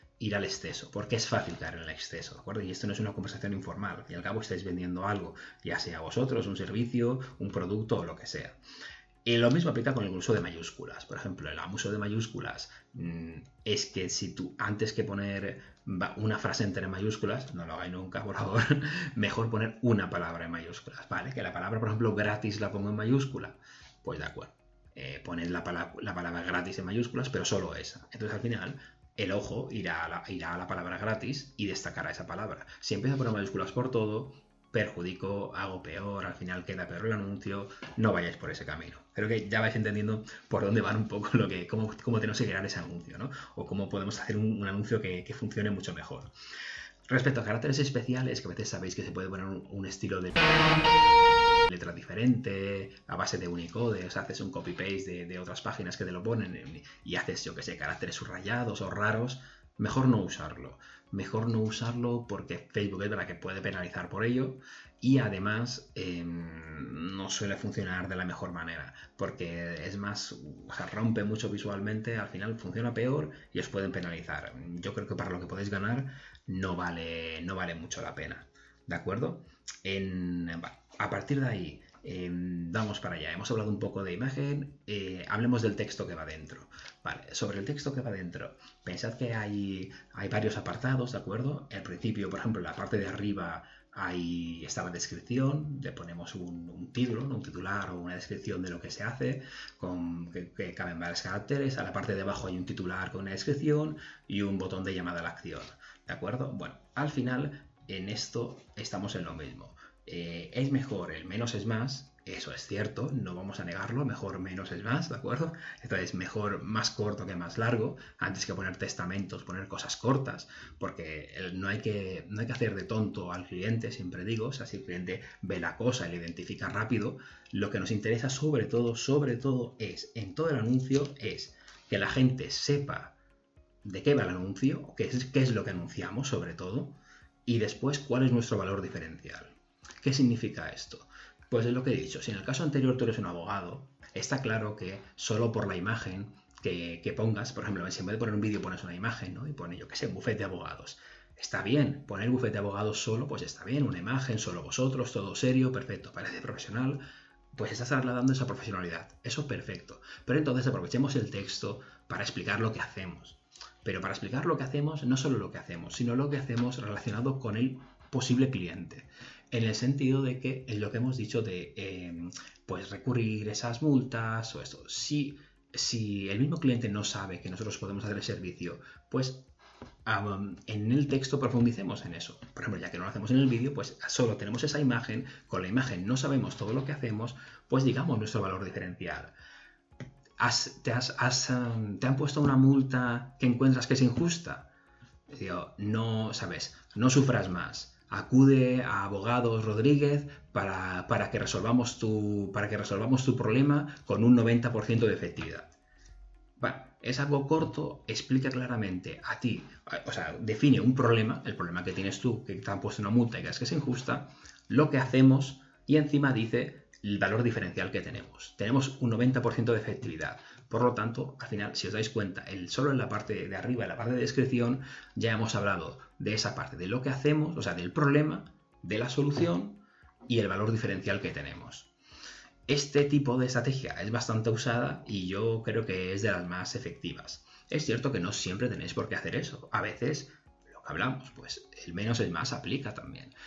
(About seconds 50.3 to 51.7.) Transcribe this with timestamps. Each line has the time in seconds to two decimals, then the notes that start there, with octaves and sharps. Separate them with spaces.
50.37 D#3 E3
50.85 A#4 A#5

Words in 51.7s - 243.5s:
letra diferente, a base de Unicode, o sea, haces un copy-paste de, de, otras páginas que te lo ponen y haces, yo que sé, caracteres subrayados o raros, mejor no usarlo. Mejor no usarlo porque Facebook es verdad que puede penalizar por ello y además em, no suele funcionar de la mejor manera porque es más, o sea, rompe mucho visualmente, al final funciona peor y os pueden penalizar. Yo creo que para lo que podéis ganar no vale, no vale mucho la pena. ¿De acuerdo? A partir de ahí, Em, vamos para allá. Hemos hablado un poco de imagen. Eh, hablemos del texto que va dentro. Vale, sobre el texto que va dentro. Pensad que hay, varios apartados, ¿de acuerdo? Al principio, por ejemplo, en la parte de arriba ahí está la descripción, le ponemos un, título, un titular o una descripción de lo que se hace, con, que, que, caben varios caracteres. A la parte de abajo hay un titular con una descripción y un botón de llamada a la acción. ¿De acuerdo? Bueno, al final en esto estamos en lo mismo. Eh, es mejor el menos es más, eso es cierto, no vamos a negarlo, mejor menos es más, ¿de acuerdo? Entonces, mejor más corto que más largo, antes que poner testamentos, poner cosas cortas, porque no hay que, no hay que hacer de tonto al cliente, siempre digo, o sea, si el cliente ve la cosa y la identifica rápido, lo que nos interesa sobre todo, sobre todo es, en todo el anuncio, es que la gente sepa de qué va el anuncio, qué es, qué es lo que anunciamos sobre todo, y después cuál es nuestro valor diferencial. ¿Qué significa esto? Pues es lo que he dicho, si en el caso anterior tú eres un abogado, está claro que solo por la imagen que, pongas, por ejemplo, si en vez de poner un vídeo pones una imagen, ¿no? Y pone, yo qué sé, bufete de abogados. Está bien, poner bufete de abogados solo, pues está bien, una imagen, solo vosotros, todo serio, perfecto, parece profesional, pues estás trasladando esa profesionalidad. Eso perfecto. Pero entonces aprovechemos el texto para explicar lo que hacemos. Pero para explicar lo que hacemos, no solo lo que hacemos, sino lo que hacemos relacionado con el posible cliente. En el sentido de que es lo que hemos dicho de em, pues recurrir esas multas o esto. Si, si el mismo cliente no sabe que nosotros podemos hacer el servicio, pues en el texto profundicemos en eso. Por ejemplo, ya que no lo hacemos en el vídeo, pues solo tenemos esa imagen, con la imagen no sabemos todo lo que hacemos, pues digamos nuestro valor diferencial. te, ¿Te han puesto una multa que encuentras que es injusta? Digo, no, sabes, no sufras más acude a abogados Rodríguez para, que resolvamos tu, para que resolvamos tu problema con un 90% de efectividad. Bueno, es algo corto, explica claramente a ti, o sea, define un problema, el problema que tienes tú, que te han puesto una multa y que es que es injusta, lo que hacemos y encima dice el valor diferencial que tenemos. Tenemos un 90% de efectividad. Por lo tanto, al final, si os dais cuenta, el, solo en la parte de arriba, en la parte de descripción, ya hemos hablado de esa parte, de lo que hacemos, o sea, del problema, de la solución y el valor diferencial que tenemos. Este tipo de estrategia es bastante usada y yo creo que es de las más efectivas. Es cierto que no siempre tenéis por qué hacer eso. A veces lo que hablamos, pues el menos es más aplica también.